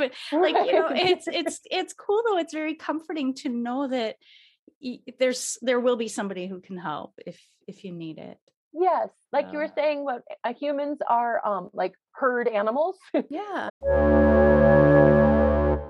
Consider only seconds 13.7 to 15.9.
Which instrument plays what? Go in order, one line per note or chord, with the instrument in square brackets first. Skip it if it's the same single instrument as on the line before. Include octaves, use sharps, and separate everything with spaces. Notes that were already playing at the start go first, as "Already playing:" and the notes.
[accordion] D2 [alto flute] C#5